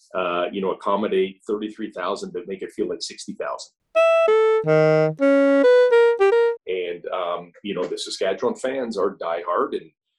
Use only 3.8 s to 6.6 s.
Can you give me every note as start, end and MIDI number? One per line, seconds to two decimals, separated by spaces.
3.96 4.24 76
4.28 4.59 69
4.66 5.06 51
5.21 5.60 61
5.64 5.86 71
5.92 6.13 70
6.20 6.27 67
6.32 6.50 70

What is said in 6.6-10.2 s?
And um, you know the Saskatchewan fans are diehard and